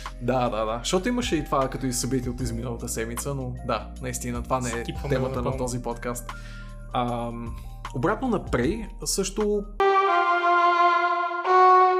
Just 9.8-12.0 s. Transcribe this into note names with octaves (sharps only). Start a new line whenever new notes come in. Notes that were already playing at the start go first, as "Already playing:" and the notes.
Already playing: G4
F4
F#4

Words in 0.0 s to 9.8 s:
Да, да, да. Защото имаше и това като и събитие от изминалата седмица, но да, наистина това не е Скипваме темата напълно. на този подкаст. Ам, обратно на Prey, също